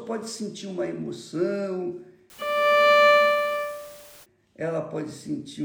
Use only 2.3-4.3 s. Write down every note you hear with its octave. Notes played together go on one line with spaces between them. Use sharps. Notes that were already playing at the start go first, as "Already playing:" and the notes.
D5